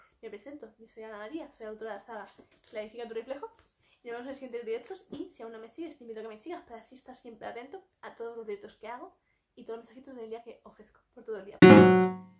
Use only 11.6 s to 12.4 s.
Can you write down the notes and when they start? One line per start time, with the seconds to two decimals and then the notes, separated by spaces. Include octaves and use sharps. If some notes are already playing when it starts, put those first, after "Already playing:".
11.62 F#3
11.69 G#2
11.77 F#3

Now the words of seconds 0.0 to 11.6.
me presento, yo soy Ana María, soy autora de la saga Clarifica tu reflejo. Y nos vemos en los siguientes directos. Y si aún no me sigues, te invito a que me sigas para así estar siempre atento a todos los directos que hago y todos los mensajitos del día que ofrezco por todo el día.